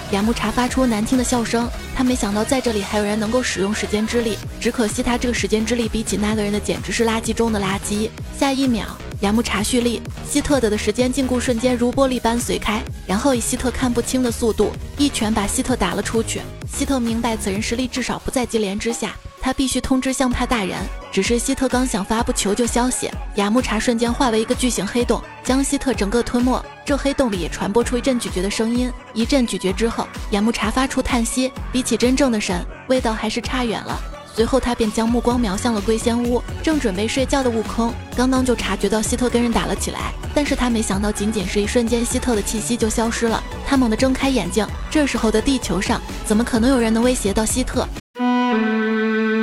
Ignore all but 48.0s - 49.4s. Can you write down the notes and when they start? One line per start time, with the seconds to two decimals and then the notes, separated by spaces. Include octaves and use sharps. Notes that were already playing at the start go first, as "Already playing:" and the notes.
48.17 B3
48.52 A3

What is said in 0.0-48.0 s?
雅木茶发出难听的笑声，他没想到在这里还有人能够使用时间之力，只可惜他这个时间之力比起那个人的简直是垃圾中的垃圾。下一秒。雅木茶蓄力，希特的的时间禁锢瞬间如玻璃般碎开，然后以希特看不清的速度一拳把希特打了出去。希特明白此人实力至少不在接连之下，他必须通知向派大人。只是希特刚想发布求救消息，雅木茶瞬间化为一个巨型黑洞，将希特整个吞没。这黑洞里也传播出一阵咀嚼的声音，一阵咀嚼之后，雅木茶发出叹息，比起真正的神，味道还是差远了。随后，他便将目光瞄向了龟仙屋，正准备睡觉的悟空，刚刚就察觉到希特跟人打了起来。但是他没想到，仅仅是一瞬间，希特的气息就消失了。他猛地睁开眼睛，这时候的地球上，怎么可能有人能威胁到希特？